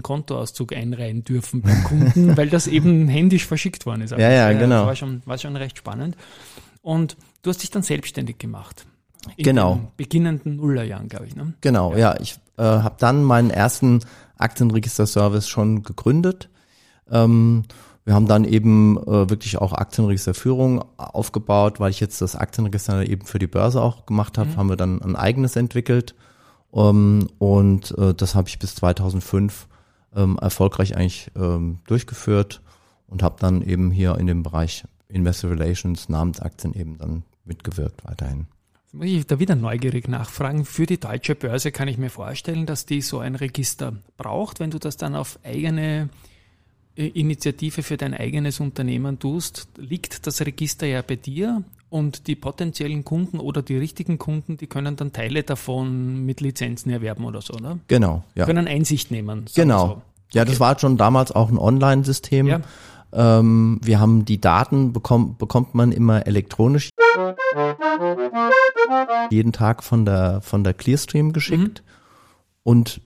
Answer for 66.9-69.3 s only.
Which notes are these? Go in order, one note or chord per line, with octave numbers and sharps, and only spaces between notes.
A#4
F#3
C5
D3
D#4
F3
B2
A#3
C5
A#4
C4
A#3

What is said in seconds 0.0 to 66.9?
Kontoauszug einreihen dürfen beim Kunden, weil das eben händisch verschickt worden ist. Ja, ja, Das genau. war schon, war schon recht spannend. Und du hast dich dann selbstständig gemacht. In Genau. den beginnenden Nullerjahren, glaube ich. Ne? Genau, ja, ich äh, habe dann meinen ersten Aktienregister-Service schon gegründet. Ähm, wir haben dann eben äh, wirklich auch Aktienregisterführung aufgebaut, weil ich jetzt das Aktienregister eben für die Börse auch gemacht habe, haben wir dann ein eigenes entwickelt. Ähm, und äh, das habe ich bis 2005 ähm, erfolgreich eigentlich ähm, durchgeführt und habe dann eben hier in dem Bereich Investor Relations, Namensaktien eben dann mitgewirkt weiterhin. Muss ich da wieder neugierig nachfragen. Für die deutsche Börse kann ich mir vorstellen, dass die so ein Register braucht, wenn du das dann auf eigene äh, Initiative für dein eigenes Unternehmen tust, liegt das Register ja bei dir und die potenziellen Kunden oder die richtigen Kunden, die können dann Teile davon mit Lizenzen erwerben oder so, ne? Genau, ja. Können Einsicht nehmen. Genau. so. Ja, das war schon damals auch ein Online-System. Ja. Ähm, wir haben die Daten bekommt, bekommt man immer elektronisch